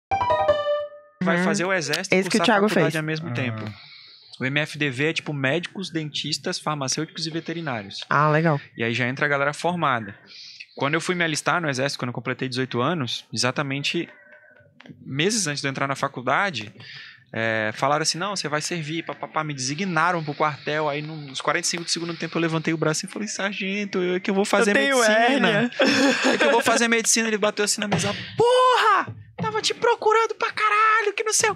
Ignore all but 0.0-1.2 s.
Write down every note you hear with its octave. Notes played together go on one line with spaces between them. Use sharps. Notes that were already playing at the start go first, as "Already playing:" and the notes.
G5
B5
D#5
G5
D5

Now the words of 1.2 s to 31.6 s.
vai fazer o exército Esse e que o cursar a faculdade fez. ao mesmo Ah. tempo. O MFDV é tipo médicos, dentistas, farmacêuticos e veterinários. Ah, legal. E aí já entra a galera formada. Quando eu fui me alistar no exército, quando eu completei 18 anos, exatamente meses antes de eu entrar na faculdade, é, falaram assim: não, você vai servir, papapá, me designaram pro quartel. Aí, nos 45 do segundo tempo, eu levantei o braço e falei: sargento, eu é que eu vou fazer eu tenho medicina. É que eu vou fazer medicina. Ele bateu assim na mesa: porra, tava te procurando pra caralho, que não sei o